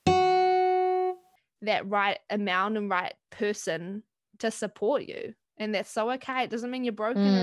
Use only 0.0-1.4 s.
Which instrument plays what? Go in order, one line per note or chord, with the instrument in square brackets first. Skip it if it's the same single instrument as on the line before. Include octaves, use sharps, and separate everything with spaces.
[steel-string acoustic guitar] F#4